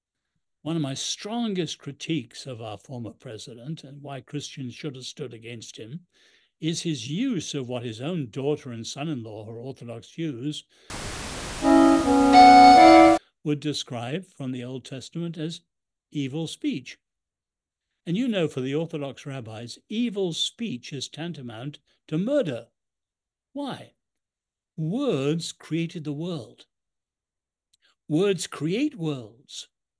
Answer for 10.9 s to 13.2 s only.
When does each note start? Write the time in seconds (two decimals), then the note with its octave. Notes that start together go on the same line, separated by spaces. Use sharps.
11.63 C#4 E4 D#5
12.03 B3 C#4
12.32 F#5
12.76 E4 D5 F5